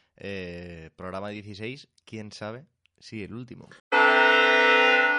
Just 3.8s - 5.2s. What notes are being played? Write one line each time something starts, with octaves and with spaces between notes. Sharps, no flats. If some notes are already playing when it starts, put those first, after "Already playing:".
C4 D4 A4 B4 E5 A#5